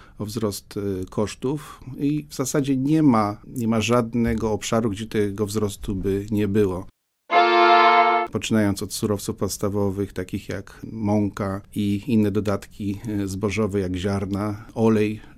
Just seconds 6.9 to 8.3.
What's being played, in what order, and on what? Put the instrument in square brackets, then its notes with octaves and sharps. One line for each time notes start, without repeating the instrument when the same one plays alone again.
[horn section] A#3 A4 [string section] F4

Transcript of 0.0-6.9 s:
o wzrost kosztów i w zasadzie nie ma, nie ma żadnego obszaru, gdzie tego wzrostu by nie było.